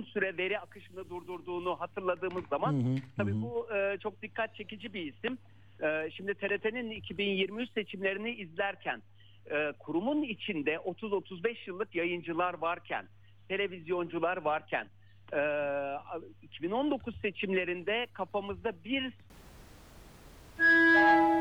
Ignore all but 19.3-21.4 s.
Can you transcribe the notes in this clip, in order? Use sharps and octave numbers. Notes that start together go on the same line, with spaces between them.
E4 G#6
D#5 G#5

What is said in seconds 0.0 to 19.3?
süre veri akışını durdurduğunu hatırladığımız zaman tabii bu e, çok dikkat çekici bir isim. E, şimdi TRT'nin 2023 seçimlerini izlerken e, kurumun içinde 30-35 yıllık yayıncılar varken, televizyoncular varken, e, 2019 seçimlerinde kafamızda bir